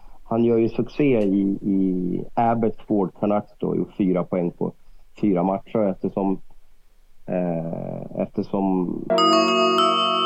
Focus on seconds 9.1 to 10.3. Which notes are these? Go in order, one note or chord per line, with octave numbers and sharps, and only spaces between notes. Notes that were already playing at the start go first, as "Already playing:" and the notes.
Already playing: F#3 A#3 E4
D#6
C#6
D#6
E6